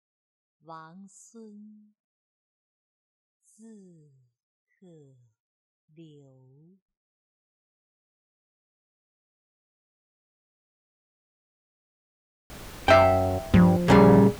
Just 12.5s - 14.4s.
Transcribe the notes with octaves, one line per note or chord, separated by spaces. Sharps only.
F#2 E5 G5
G2 F3
A1 A#2 C#3 G3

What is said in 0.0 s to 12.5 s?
王孙。自可留。